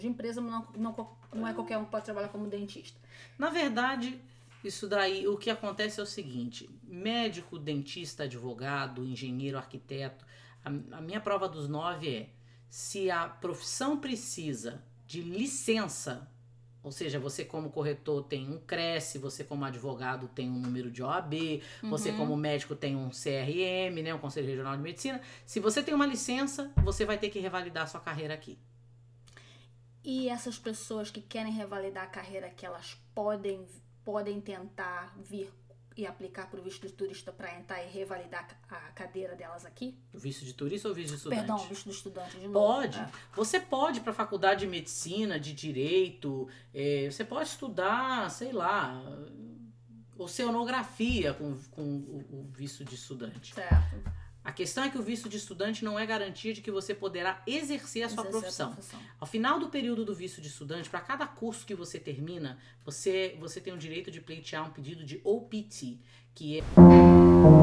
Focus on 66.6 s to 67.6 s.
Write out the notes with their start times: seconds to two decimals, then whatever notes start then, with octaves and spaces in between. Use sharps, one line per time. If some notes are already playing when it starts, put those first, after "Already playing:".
66.77 F2 F3
67.44 D#3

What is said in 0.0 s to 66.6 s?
de empresa, mas não, não, não é qualquer um que pode trabalhar como dentista. Na verdade, isso daí, o que acontece é o seguinte: médico, dentista, advogado, engenheiro, arquiteto. A, a minha prova dos nove é: se a profissão precisa de licença, ou seja, você como corretor tem um CRESSE, você como advogado tem um número de OAB, uhum. você como médico tem um CRM, né, um Conselho Regional de Medicina. Se você tem uma licença, você vai ter que revalidar a sua carreira aqui. E essas pessoas que querem revalidar a carreira que elas podem podem tentar vir e aplicar para o visto de turista para entrar e revalidar a cadeira delas aqui? Visto de turista ou visto de estudante? Perdão, visto de estudante de novo. Pode. É. Você pode para a faculdade de medicina, de direito, é, você pode estudar, sei lá, oceanografia com, com o, o visto de estudante. Certo. A questão é que o visto de estudante não é garantia de que você poderá exercer a sua exercer profissão. A profissão. Ao final do período do visto de estudante, para cada curso que você termina, você, você tem o direito de pleitear um pedido de OPT, que